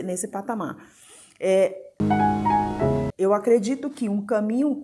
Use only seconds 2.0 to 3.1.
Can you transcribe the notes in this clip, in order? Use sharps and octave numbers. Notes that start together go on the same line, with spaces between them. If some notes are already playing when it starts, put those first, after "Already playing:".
Already playing: G#2 D#3 G#3
F#5
G#5
A#5
G#5
E2 C#3 G#3 C#4 E5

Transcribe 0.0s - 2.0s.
nesse patamar. É,